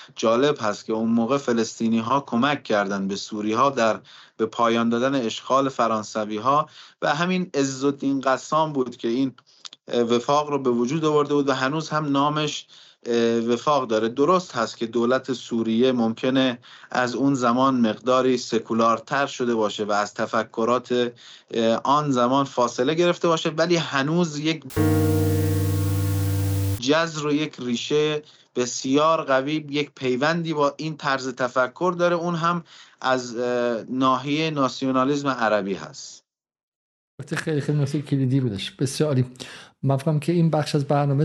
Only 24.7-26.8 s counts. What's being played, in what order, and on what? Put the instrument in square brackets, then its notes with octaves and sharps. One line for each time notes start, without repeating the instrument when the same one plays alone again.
[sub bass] G2 [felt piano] D#3 A#3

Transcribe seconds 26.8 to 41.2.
جذر و یک ریشه بسیار قوی یک پیوندی با این طرز تفکر داره. اون هم از ناحیه ناسیونالیزم عربی هست. خیلی خیلی نکته کلیدی بودش. بسیاری من که این بخش از برنامه